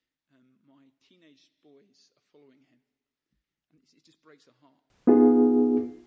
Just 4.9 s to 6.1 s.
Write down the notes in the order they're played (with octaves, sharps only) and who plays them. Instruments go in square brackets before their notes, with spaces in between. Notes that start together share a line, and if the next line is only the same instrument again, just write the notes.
[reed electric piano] B3 D#4 F4 G#4